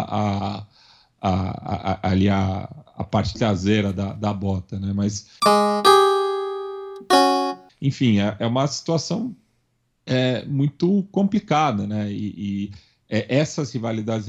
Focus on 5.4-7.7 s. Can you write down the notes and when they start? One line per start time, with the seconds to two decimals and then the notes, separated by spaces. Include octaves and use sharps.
5.42 G#3 D6
5.85 G4 G#4
7.10 C#4 F#4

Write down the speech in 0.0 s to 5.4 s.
a a, a, ali a, a parte traseira da, da bota, né? Mas,